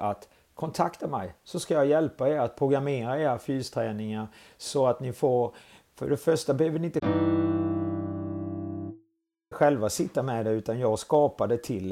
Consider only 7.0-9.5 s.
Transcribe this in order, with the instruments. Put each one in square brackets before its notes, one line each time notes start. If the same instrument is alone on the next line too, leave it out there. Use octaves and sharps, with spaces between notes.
[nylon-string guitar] G2 E3 D#4